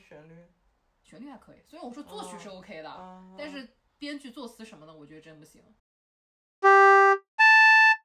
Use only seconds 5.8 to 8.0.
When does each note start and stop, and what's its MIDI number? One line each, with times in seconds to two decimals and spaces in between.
6.64 7.12 67
7.39 7.92 81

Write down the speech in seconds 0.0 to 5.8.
旋律？旋律还可以，所以我说作曲是 OK 的，啊，但是 编剧作词什么的，我觉得真不行。